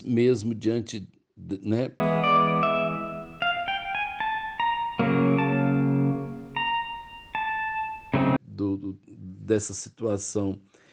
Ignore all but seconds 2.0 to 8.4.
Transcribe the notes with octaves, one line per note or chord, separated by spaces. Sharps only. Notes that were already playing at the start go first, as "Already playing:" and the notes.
Already playing: E3 G#3 B3 E4
D5
E5
F5
G5
G#5
A5
A#5
C#3 F#3 A#3
A5
A#5
A5
C#3 F#3 A3 C4 D#4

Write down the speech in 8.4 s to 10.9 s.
do, do, dessa situação,